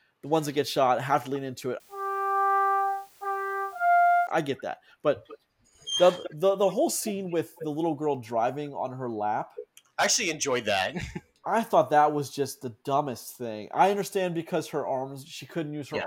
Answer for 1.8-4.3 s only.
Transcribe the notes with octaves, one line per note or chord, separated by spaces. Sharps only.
G4
G4
F5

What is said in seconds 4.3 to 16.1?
I get that, but the the the whole scene with the little girl driving on her lap, I actually enjoyed that. I thought that was just the dumbest thing. I understand because her arms, she couldn't use her Yeah.